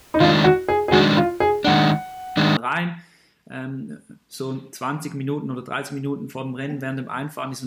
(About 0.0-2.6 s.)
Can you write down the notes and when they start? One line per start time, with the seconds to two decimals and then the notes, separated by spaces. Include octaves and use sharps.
0.14 D#4
0.20 D#3 G#3 D4 F4
0.44 F#4
0.68 G#4
0.88 G#4
0.92 D#3 G#3 D4 F#4
1.17 F4
1.40 G#4
1.64 D#3 G#3 D4 F#5
2.37 D#3 G#3 D4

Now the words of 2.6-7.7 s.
rein. Ähm, so 20 Minuten oder 30 Minuten vor dem Rennen während dem Einfahren ist er